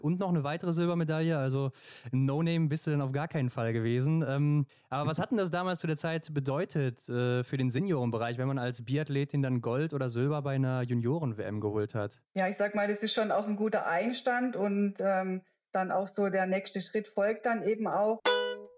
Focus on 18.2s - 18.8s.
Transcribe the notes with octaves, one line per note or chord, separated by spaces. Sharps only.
G#3 B4